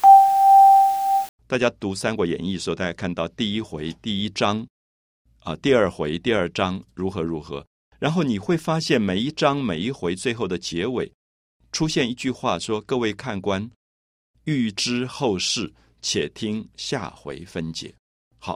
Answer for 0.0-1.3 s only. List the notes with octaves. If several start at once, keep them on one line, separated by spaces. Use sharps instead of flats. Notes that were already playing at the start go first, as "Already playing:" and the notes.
G5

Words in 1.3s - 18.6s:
大家读《三国演义》的时候，大家看到第一回第一章，啊，第二回第二章如何如何，然后你会发现每一章每一回最后的结尾出现一句话，说：“各位看官，欲知后事，且听下回分解。”